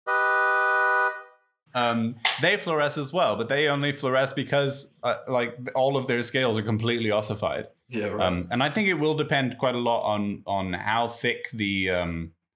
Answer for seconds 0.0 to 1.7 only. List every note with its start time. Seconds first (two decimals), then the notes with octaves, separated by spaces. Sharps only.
0.07 G4 B4 D#5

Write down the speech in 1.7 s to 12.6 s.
Um, they fluoresce as well, but they only fluoresce because, uh, like, all of their scales are completely ossified. Yeah, right. Um, and I think it will depend quite a lot on on how thick the um,